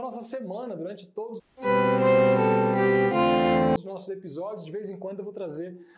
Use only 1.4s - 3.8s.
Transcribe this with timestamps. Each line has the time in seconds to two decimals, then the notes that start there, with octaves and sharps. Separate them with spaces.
1.63 B2 G3 C4 B4
2.01 C5
2.39 A4
2.76 G4
3.13 E2 D3 A3 C4 F4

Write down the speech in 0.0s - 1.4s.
nossa semana, durante todos